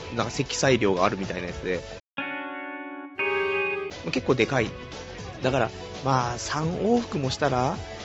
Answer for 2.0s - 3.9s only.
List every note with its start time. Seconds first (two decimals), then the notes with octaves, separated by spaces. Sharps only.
2.18 C#4 D4 F#4
3.19 D#4 G4 G#4 C#5